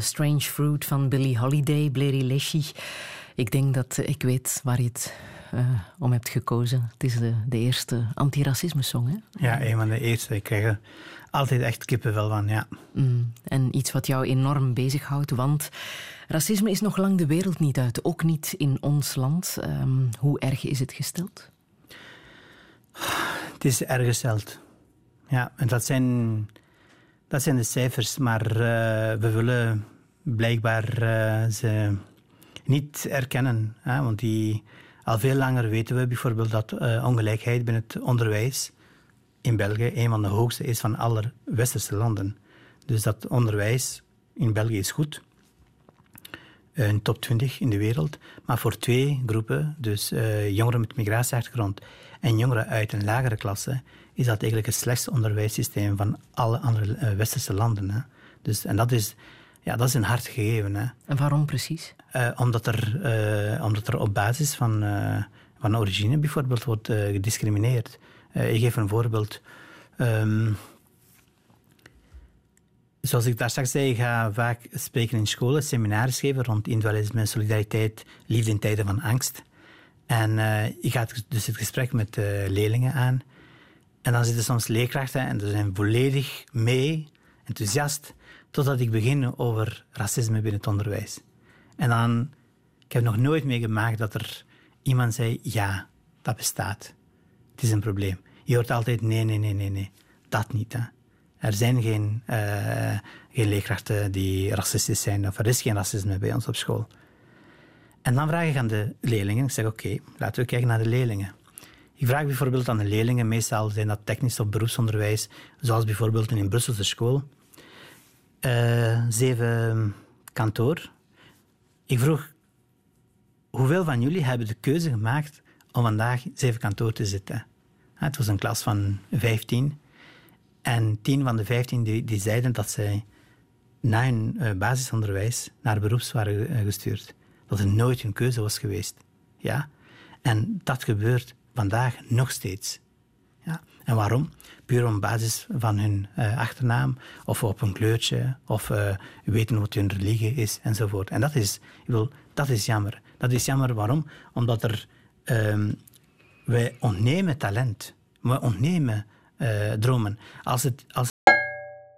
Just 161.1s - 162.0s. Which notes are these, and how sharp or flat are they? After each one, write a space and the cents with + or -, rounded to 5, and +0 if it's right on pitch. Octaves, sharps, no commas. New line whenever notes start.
D5 +0 G5 -45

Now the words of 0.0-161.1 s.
Strange Fruit van Billie Holiday, Blairy Leshy. Ik denk dat ik weet waar het eh, om hebt gekozen. Het is de, de eerste antiracisme-song, hè? Ja, een van de eerste. Ik krijg er altijd echt kippenvel van, ja. Mm, en iets wat jou enorm bezighoudt, want racisme is nog lang de wereld niet uit. Ook niet in ons land. Ehm, hoe erg is het gesteld? Het is erg gesteld. Ja, en dat zijn, dat zijn de cijfers, maar eh, we willen blijkbaar eh, ze niet erkennen. Hè, want die, al veel langer weten we bijvoorbeeld dat eh, ongelijkheid binnen het onderwijs in België een van de hoogste is van alle westerse landen. Dus dat onderwijs in België is goed. Een top 20 in de wereld. Maar voor twee groepen, dus eh, jongeren met migratieachtergrond en jongeren uit een lagere klasse, is dat eigenlijk het slechtste onderwijssysteem van alle andere eh, westerse landen. Hè. Dus, en dat is, ja, dat is een hard gegeven. Hè. En waarom precies? Eh, omdat, er, eh, omdat er op basis van, eh, van origine bijvoorbeeld wordt gediscrimineerd. Ik geef een voorbeeld. Ehm, zoals ik daar straks zei, ik ga vaak spreken in scholen, seminars geven rond individualisme, solidariteit, liefde in tijden van angst. En ik ga dus het gesprek met leerlingen aan. En dan zitten soms leerkrachten en ze zijn volledig mee, enthousiast, totdat ik begin over racisme binnen het onderwijs. En dan, ik heb nog nooit meegemaakt dat er iemand zei, ja, dat bestaat. Het is een probleem. Je hoort altijd, nee, nee, nee, nee, nee. Dat niet. Er zijn geen, eh, geen leerkrachten die racistisch zijn, of er is geen racisme bij ons op school. En dan vraag ik aan de leerlingen, ik zeg oké, laten we kijken naar de leerlingen. Ik vraag bijvoorbeeld aan de leerlingen, meestal zijn dat technisch of beroepsonderwijs, zoals bijvoorbeeld in een Brusselse school. Eh, zeven kantoor. Ik vroeg, hoeveel van jullie hebben de keuze gemaakt om vandaag zeven kantoor te zitten? Het was een klas van 15. En tien van de 15 die, die zeiden dat zij na hun eh, basisonderwijs naar beroeps waren eh, gestuurd. Dat het nooit hun keuze was geweest. Ja? En dat gebeurt vandaag nog steeds. Ja. En waarom? Puur op basis van hun eh, achternaam of op een kleurtje of eh, weten wat hun religie is enzovoort. En dat is, ik wil, dat is jammer. Dat is jammer waarom? Omdat er, ehm, wij ontnemen talent. We ontnemen eh, dromen. Als het, als